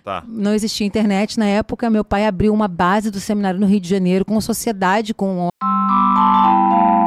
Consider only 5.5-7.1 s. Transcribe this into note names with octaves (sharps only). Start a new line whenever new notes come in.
G3 C6 E6
B3 B5 D6
G3 A5 C6
A5
E4 G5 B5
A3 F5 A5